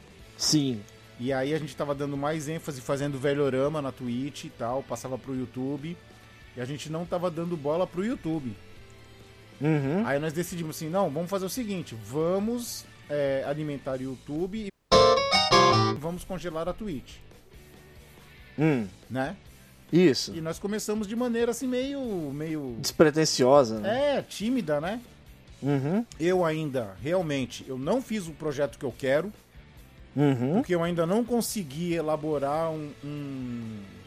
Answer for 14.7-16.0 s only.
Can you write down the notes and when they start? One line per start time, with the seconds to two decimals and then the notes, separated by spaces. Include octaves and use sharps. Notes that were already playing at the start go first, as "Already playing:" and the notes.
14.92 A#3 D4 A4 C5 D5 E5
15.17 C#5
15.32 D#5 F#5 G5 A#5
15.51 C2 F3 C#5 G#5 C6 D6
15.70 A2 G4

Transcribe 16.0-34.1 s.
vamos congelar a Twitch, Hum, né? isso. E nós começamos de maneira assim meio, meio, Despretensiosa, né? é, tímida, né? Uhum, Eu ainda, realmente, eu não fiz o projeto que eu quero, uhum. porque eu ainda não consegui elaborar um, um,